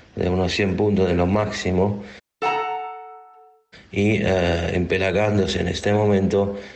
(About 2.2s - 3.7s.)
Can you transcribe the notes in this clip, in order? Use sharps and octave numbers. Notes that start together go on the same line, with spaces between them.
A4 F#5 G#5 A#5